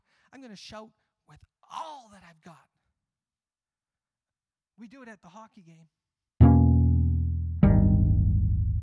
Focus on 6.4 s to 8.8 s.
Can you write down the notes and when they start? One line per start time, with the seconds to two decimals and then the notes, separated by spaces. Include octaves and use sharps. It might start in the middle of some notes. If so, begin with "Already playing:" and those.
6.41 E2 B2 A#3 C#4
7.63 D1 G1 D#3 G3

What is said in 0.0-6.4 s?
I'm going to shout all that I've got. We do it at the hockey game.